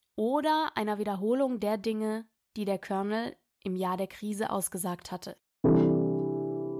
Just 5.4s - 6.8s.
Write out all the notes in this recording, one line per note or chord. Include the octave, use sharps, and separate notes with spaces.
C3 E3 G3 D4 A4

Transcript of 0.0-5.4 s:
oder einer Wiederholung der Dinge, die der Colonel im Jahr der Krise ausgesagt hatte.